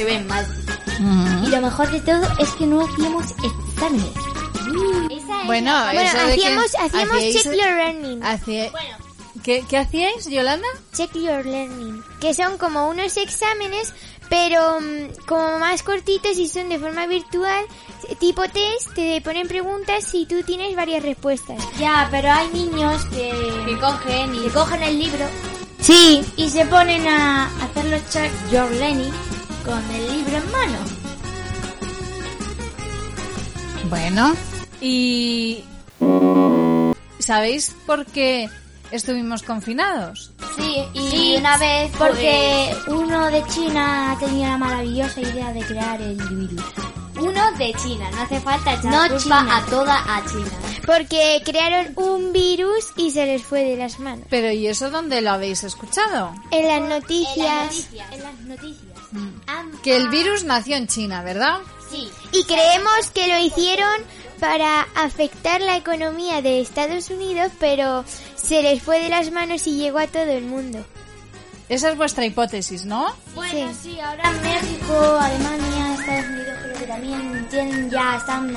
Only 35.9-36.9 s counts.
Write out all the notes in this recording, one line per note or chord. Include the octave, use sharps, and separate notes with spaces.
E2
F#2
F#2
F#2
E2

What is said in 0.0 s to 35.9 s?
ven mal. Y lo mejor de todo es que no hacíamos exámenes. Bueno, Bueno, hacíamos, hacíamos Check Your Learning. hacía- ¿Qué, ¿Qué hacíais, Yolanda? Check Your Learning. Que son como unos exámenes, pero mm, como más cortitos y son de forma virtual, tipo test, te ponen preguntas y tú tienes varias respuestas. Ya, pero hay niños que, que cogen y cogen el libro Sí. y se ponen a hacer los check your learning con el libro en mano. Bueno, ¿y